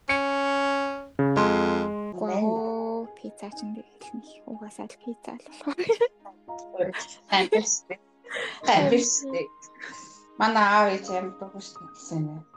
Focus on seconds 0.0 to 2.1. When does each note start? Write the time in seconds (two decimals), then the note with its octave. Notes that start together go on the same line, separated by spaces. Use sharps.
0.09 C#4 C#7
1.19 C#3
1.37 F2 G#3 C6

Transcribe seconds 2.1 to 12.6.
оо пицца ч нэг нэг угаасаа л пицца л болохоор. Амберстэй. Амберстэй. Манай аав ээж амт дугуйс гэсэн нэ.